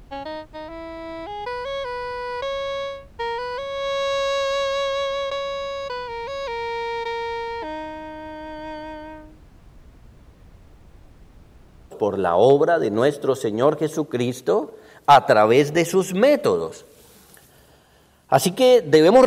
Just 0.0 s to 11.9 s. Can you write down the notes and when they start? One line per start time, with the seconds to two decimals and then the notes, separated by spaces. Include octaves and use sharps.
0.11 C#4
0.26 D#4
0.54 D#4
0.69 E4
1.27 G#4
1.46 B4
1.65 C#5
1.85 B4
2.42 C#5
3.19 A#4
3.39 B4
3.58 C#5
5.31 C#5
5.90 B4
6.09 A#4
6.28 C#5
6.47 A#4
7.05 A#4
7.63 D#4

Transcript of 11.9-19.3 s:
por la obra de nuestro Señor Jesucristo a través de sus métodos. Así que debemos